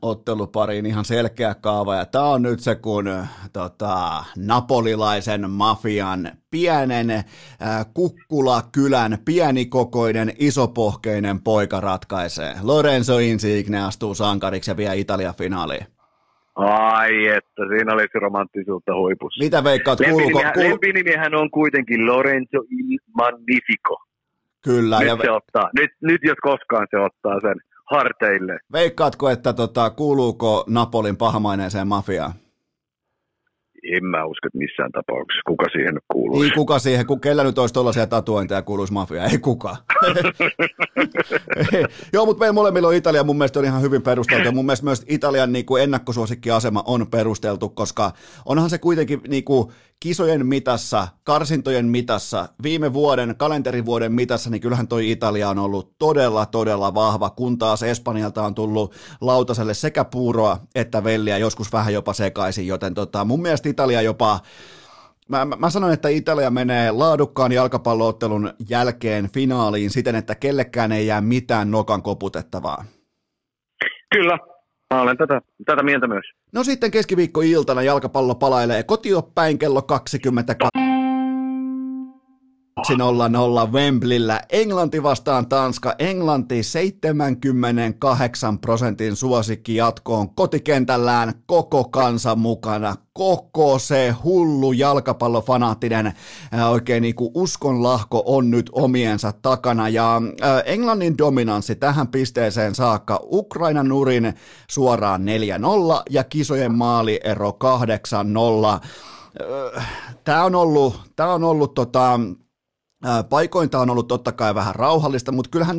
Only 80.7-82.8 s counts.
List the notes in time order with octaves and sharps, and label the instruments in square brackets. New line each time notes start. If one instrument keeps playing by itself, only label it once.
[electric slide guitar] C4 G5